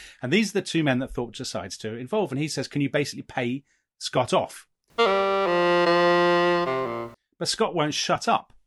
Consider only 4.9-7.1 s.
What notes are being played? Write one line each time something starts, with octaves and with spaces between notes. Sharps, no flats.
A#3
G3
F3
F3
C3
A#2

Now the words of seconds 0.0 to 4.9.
And these are the two men that Thorpe decides to involve. And he says, Can you basically pay Scott off?